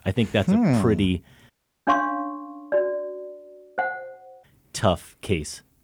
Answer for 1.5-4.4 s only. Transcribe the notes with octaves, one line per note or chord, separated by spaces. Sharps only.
C#4 D4 C#5 F5 C6 C#6
F#4 D5
C5 F#5